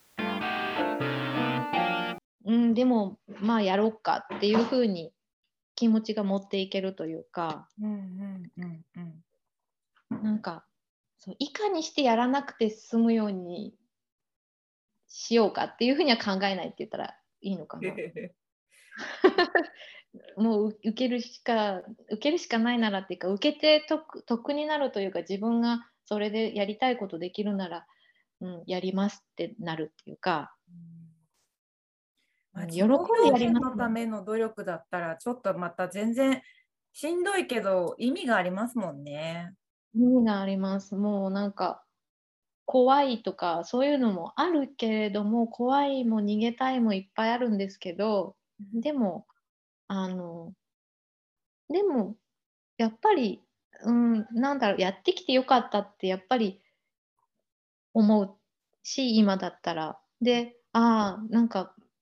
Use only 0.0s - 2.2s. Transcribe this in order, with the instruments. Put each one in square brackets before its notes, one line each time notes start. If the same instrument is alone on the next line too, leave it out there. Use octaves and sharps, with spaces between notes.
[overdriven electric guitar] G2 [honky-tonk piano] A3 [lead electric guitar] F4
[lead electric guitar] D#4 F#4 [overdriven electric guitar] G4 F#5
[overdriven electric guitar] A3 [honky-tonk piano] D4 F4 A#4 [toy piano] C5 D5 A5
[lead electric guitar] C3 [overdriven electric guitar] C#4 D#4 [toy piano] A4
[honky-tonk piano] A#3 B3 D#4 [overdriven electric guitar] D4
[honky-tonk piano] F3 F#3 [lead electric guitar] A#3 [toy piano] F5 G5 G#5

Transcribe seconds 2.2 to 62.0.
うんでもまあやろうかっていうふうに気持ちが持っていけるというか、うんうんうんうん、なんかそういかにしてやらなくて済むようにしようかっていうふうには考えないって言ったらいいのかな。もう受けるしか受けるしかないならっていうか受けて得得になるというか自分がそれでやりたいことできるなら、うん、やりますってなるっていうか、まあ、喜んでやりますのための努力だったら、ちょっとまた全然しんどいけど、意味がありますもんね。意味があります。もうなんか、怖いとか、そういうのもあるけれども、怖いも逃げたいもいっぱいあるんですけど、でも、あの、でも、やっぱり、うん、なんだろう、やってきてよかったって、やっぱり思うし、今だったら。で、ああ、なんか